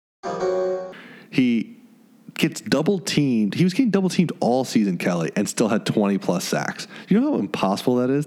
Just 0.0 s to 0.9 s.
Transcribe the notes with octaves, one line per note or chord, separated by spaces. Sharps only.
D#3 F3 G3 A#3 G4
F#3 C4 F#4 A#4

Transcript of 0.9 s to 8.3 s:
He gets double teamed. He was getting double teamed all season, Kelly, and still had 20 plus sacks. You know how impossible that is?